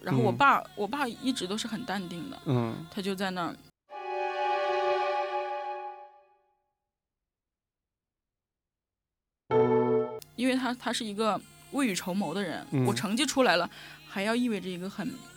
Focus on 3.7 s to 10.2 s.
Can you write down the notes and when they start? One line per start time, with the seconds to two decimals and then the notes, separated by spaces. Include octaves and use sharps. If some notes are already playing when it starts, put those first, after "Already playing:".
3.93 F#4 G4 D5 G#5
9.51 B2 A4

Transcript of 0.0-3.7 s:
然后我嗯爸、我爸一直都是很淡定的，嗯他就在那儿，